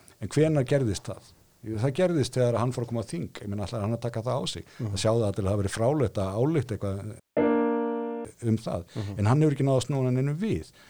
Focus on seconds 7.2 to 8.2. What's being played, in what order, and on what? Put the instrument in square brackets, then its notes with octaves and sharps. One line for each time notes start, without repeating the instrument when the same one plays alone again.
[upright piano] A#3 D4